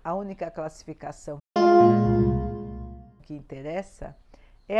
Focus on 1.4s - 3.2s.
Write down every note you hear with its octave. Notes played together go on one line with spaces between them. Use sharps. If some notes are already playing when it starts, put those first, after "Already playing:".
G#3 F4
A#2
C2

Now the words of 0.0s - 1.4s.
a única classificação